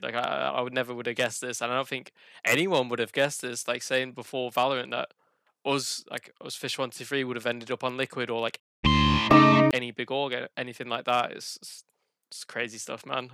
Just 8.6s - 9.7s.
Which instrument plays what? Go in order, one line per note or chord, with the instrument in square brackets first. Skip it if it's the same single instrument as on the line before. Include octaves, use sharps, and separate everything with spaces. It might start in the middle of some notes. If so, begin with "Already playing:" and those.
[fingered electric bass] D2 [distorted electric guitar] A2 C6
[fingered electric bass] C#3 [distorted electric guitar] A3 [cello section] D#4 [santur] D6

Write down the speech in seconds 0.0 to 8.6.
Like I, I would never would have guessed this, and I don't think anyone would have guessed this. Like saying before Valorant that us like us Fish One Two Three would have ended up on Liquid or like